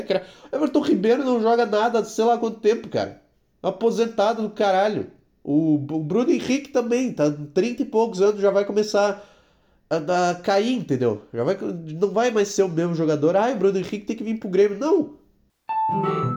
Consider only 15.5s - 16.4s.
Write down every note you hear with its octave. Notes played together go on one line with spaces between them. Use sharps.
A5
D#3 F3 G3
F#4 G4 A4 E6
B2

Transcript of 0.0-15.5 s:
craque. O Everton Ribeiro não joga nada, sei lá quanto tempo, cara. Aposentado do caralho. O, o Bruno Henrique também, tá 30 e poucos anos, já vai começar a, a, cair, entendeu? Já vai, não vai mais ser o mesmo jogador. Ah, o Bruno Henrique tem que vir pro Grêmio. Não!